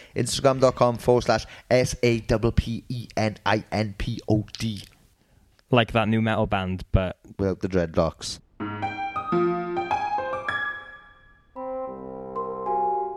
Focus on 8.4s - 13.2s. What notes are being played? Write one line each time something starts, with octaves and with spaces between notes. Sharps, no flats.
G#2
G5
D#6
F3
G5
G#5
C5
D6
G#6
C4 B5
C2
A#4 C6
F#4 G4 F5 G#5